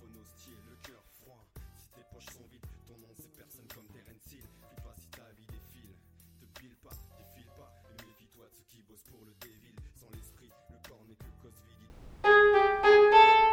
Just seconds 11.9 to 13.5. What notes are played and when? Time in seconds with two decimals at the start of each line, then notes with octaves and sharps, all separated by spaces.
12.24 G#4
12.54 G4
12.83 G#4
13.12 A4